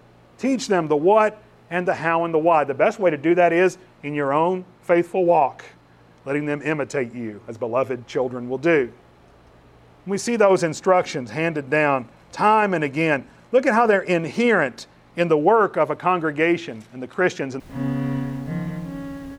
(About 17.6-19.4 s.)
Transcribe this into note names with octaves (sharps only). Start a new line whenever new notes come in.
C#3 B3
D#3 F3
C#4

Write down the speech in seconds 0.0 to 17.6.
Teach them the what and the how and the why. The best way to do that is in your own faithful walk, letting them imitate you, as beloved children will do. We see those instructions handed down time and again. Look at how they're inherent in the work of a congregation and the Christians in